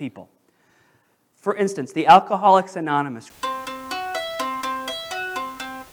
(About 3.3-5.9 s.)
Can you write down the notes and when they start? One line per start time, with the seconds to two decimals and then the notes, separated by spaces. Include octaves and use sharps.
3.43 C4
3.67 C4
3.91 F#4
4.15 E5
4.40 C4
4.63 C4
4.88 E5
5.11 F#4
5.36 C4
5.60 C4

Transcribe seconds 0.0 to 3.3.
people. For instance, the Alcoholics Anonymous